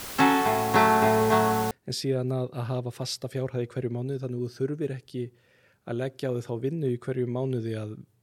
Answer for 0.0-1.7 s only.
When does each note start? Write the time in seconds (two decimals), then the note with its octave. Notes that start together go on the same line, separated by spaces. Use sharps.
0.18 F#3 C#4 F#4 A4
0.45 A2
0.74 F#3 A3
1.02 A2
1.30 F#3 A3